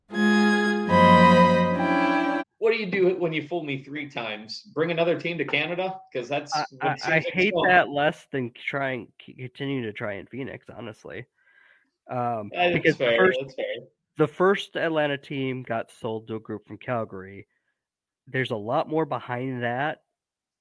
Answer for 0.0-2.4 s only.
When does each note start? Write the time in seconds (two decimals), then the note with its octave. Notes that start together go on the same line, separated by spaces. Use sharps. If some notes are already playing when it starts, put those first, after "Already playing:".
0.11 G#3 F4 G#4 G#6
0.87 F#2 F3 A#3 C5 D#5 B5
1.74 C#4 D4 E4 G5